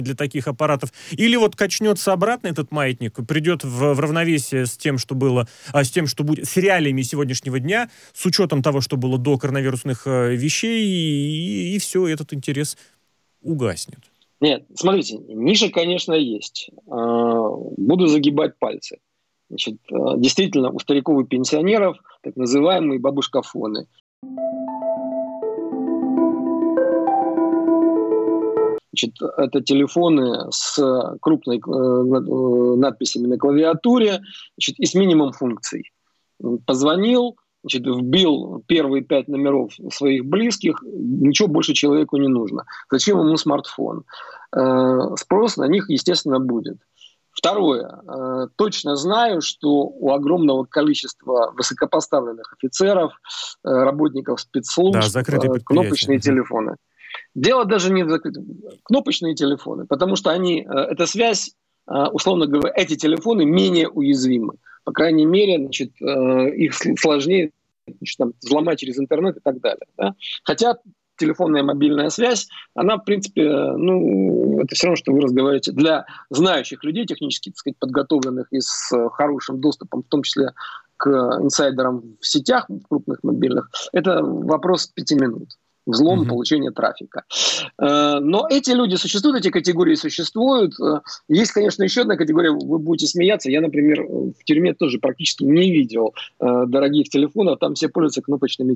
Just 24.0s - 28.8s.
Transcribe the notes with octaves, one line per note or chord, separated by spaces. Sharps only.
C4
E5
C4
A5
E5
C4
E5
A5
A4
E4
C4
E4
C4
E4
C4
E4
E4
C5
E4
G5
E4
E4
E4
E4
E4
A4
A4
E4
A4
A4